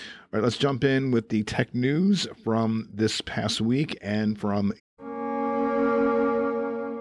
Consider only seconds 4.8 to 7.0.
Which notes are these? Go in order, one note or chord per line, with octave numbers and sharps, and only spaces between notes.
A#3 C#4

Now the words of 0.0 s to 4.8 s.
All right, let's jump in with the tech news from this past week and from